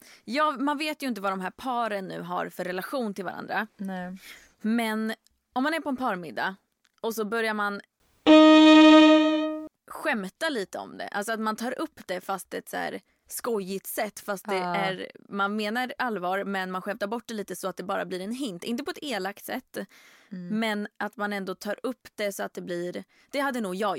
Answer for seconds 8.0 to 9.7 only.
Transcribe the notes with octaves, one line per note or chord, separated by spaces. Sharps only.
D#4 D#5